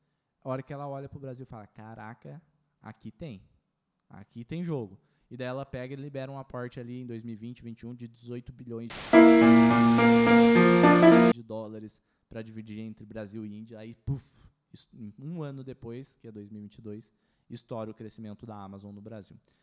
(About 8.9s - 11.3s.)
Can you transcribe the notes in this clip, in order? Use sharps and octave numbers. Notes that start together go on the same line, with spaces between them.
A#3 E4
A#2
A#2
A#3
A#3
F3
F3 D4
E4
A#3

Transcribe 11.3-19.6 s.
de dólares para dividir entre Brasil e Índia. Aí, puf, um ano depois, que é 2022, estoura o crescimento da Amazon no Brasil.